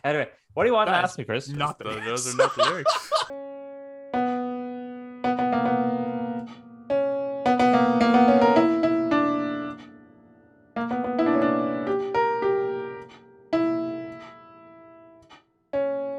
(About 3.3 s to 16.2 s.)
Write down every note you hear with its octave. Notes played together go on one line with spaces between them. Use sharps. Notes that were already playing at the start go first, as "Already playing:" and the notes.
Already playing: C#4
B3
B3
B3
A#3
B3
C#4
B3
B3
A#3
A#3
B3
C#4
A#4
E4
E4
D4
A#3
B3
B3
E4
D4
C#4
D4
G4
A#4
G4
E4
C#4